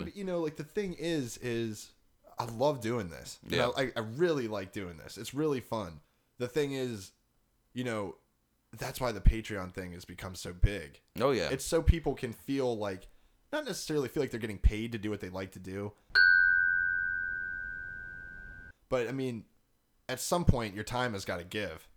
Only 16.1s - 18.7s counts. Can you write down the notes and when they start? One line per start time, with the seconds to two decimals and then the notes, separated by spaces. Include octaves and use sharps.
16.15 F#6 G6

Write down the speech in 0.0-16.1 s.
gonna be, you know, like the thing is, is I love doing this. You Yeah. know, I, I really like doing this. It's really fun. The thing is, you know, that's why the Patreon thing has become so big. oh yeah, It's so people can feel like, not necessarily feel like they're getting paid to do what they like to do,